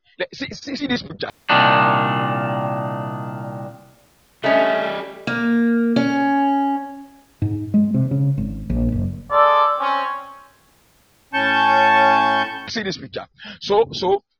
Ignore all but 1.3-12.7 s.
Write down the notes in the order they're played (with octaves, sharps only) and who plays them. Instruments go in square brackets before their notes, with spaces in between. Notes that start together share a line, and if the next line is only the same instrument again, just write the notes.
[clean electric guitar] C2 A#2 D#3 D4
[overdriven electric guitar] G3 D#5 [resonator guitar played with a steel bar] A3 C#4
[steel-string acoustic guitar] A#3
C#4
[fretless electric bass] G#2
G#3
C3
C#3
G#1
A#1
F#1
[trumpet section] G#3 A4 D5
C4 C#4
[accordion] A2 C#4 A5 C#6 G6